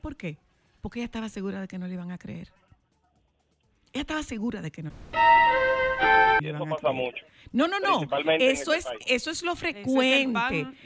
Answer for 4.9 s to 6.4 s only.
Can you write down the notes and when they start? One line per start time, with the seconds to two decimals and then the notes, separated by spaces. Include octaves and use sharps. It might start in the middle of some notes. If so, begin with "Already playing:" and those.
5.14 E5 A#5
5.49 C5
5.99 A4 G5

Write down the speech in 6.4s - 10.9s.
Y le iban a pasa mucho. No, no, no. Eso este es, país. eso es lo frecuente.